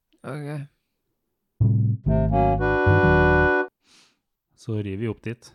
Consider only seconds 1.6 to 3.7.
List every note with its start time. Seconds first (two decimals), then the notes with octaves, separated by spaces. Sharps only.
1.61 A2 C3 G3
2.06 G#1 C3 D#3 A3
2.31 F#3 A#3 C#4
2.60 D4 F#4 B4
2.86 G2 D#3
3.03 D#1 D#3 F#3